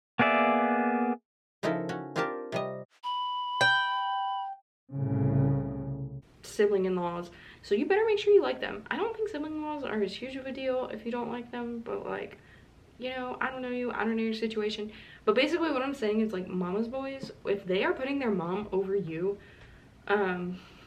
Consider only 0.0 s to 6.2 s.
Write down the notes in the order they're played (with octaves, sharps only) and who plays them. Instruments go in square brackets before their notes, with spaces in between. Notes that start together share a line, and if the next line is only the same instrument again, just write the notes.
[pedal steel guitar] A#3 B3 G#4 D5 E5
[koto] C#3 F3 D#4 E4 A4 A#4
C#4 F#4
C4 D4 F4 G4 A#4 A5
C3 G3 D#5
[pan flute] B5
[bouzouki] G5
[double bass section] C2 A2 C#3